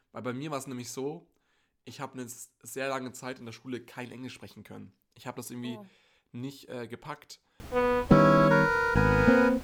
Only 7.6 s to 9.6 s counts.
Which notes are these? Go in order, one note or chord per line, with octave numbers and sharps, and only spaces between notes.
B3
D#3 G3 B3 C#4 E4 C#5
A#4 B4
G#1 B3 A#4 B4 G#5
A#3 C4